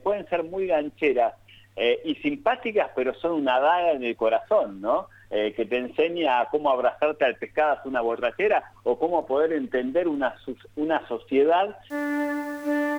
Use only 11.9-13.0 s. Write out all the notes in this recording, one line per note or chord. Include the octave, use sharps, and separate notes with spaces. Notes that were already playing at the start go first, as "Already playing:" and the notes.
Already playing: D4
D4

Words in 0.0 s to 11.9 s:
pueden ser muy gancheras, eh, y simpáticas, pero son una daga en el corazón, ¿no? Eh, que te enseña cómo abrazarte al pescado una borrachera o cómo poder entender una, una sociedad